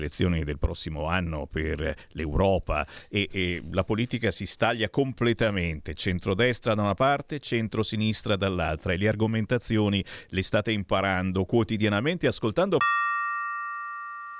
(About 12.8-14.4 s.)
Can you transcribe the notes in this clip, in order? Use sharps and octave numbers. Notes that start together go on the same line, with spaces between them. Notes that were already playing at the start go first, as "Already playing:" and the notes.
D6 F6 A#6 E7